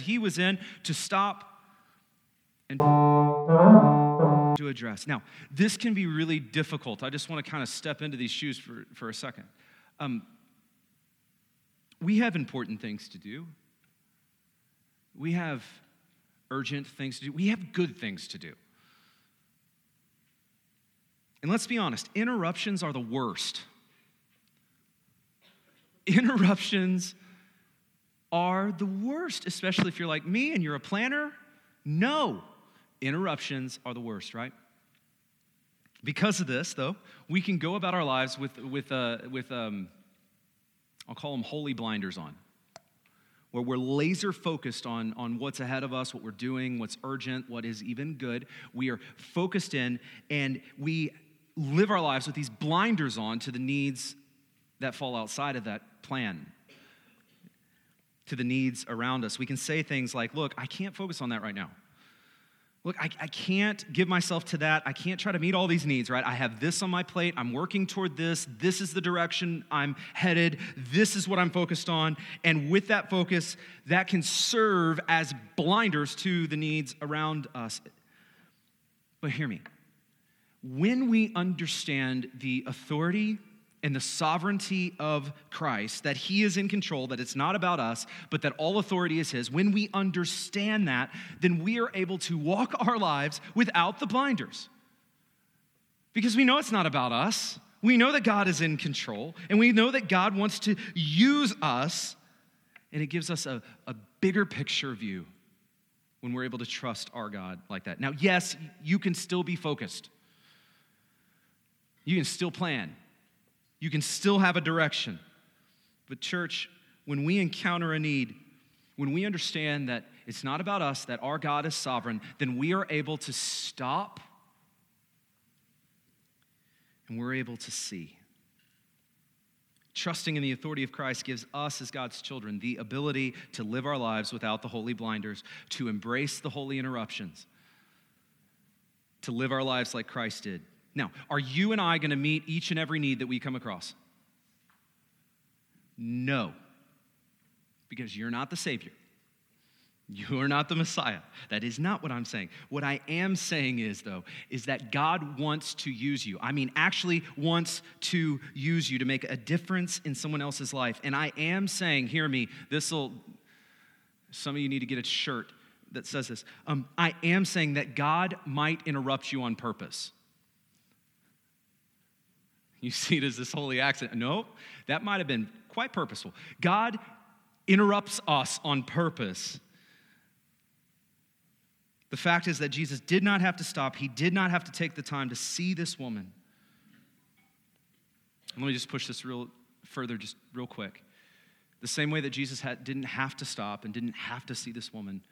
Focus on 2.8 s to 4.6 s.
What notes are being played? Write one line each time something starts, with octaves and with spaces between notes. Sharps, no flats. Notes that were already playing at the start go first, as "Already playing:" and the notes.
Already playing: D3
E3
F3
A3
D3
E3
D3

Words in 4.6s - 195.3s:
to address. Now, this can be really difficult. I just want to kind of step into these shoes for, for a second. Um, we have important things to do. We have urgent things to do. We have good things to do. And let's be honest, interruptions are the worst. Interruptions are the worst, especially if you're like me and you're a planner. No, interruptions are the worst, right? Because of this, though, we can go about our lives with, with, uh, with um, I'll call them holy blinders on, where we're laser focused on, on what's ahead of us, what we're doing, what's urgent, what is even good. We are focused in, and we live our lives with these blinders on to the needs that fall outside of that plan, to the needs around us. We can say things like, Look, I can't focus on that right now. Look, I, I, can't give myself to that. I can't try to meet all these needs, right? I have this on my plate. I'm working toward this. This is the direction I'm headed. This is what I'm focused on. And with that focus, that can serve as blinders to the needs around us. But hear me when we understand the authority and the sovereignty of Christ, that He is in control, that it's not about us, but that all authority is His, when we understand that, then we are able to walk our lives without the blinders. Because we know it's not about us. We know that God is in control, and we know that God wants to use us, and it gives us a, a bigger picture view when we're able to trust our God like that. Now, yes, you can still be focused. You can still plan. You can still have a direction. But, church, when we encounter a need, when we understand that it's not about us, that our God is sovereign, then we are able to stop and we're able to see. Trusting in the authority of Christ gives us, as God's children, the ability to live our lives without the holy blinders, to embrace the holy interruptions, to live our lives like Christ did. Now, are you and I going to meet each and every need that we come across? No, because you're not the Savior. You are not the Messiah. That is not what I'm saying. What I am saying is, though, is that God wants to use you. I mean, actually wants to use you to make a difference in someone else's life. And I am saying, hear me, this will, some of you need to get a shirt that says this. Um, I am saying that God might interrupt you on purpose. You see it as this holy accident. No, that might have been quite purposeful. God interrupts us on purpose. The fact is that Jesus did not have to stop, he did not have to take the time to see this woman. Let me just push this real further, just real quick. The same way that Jesus had, didn't have to stop and didn't have to see this woman,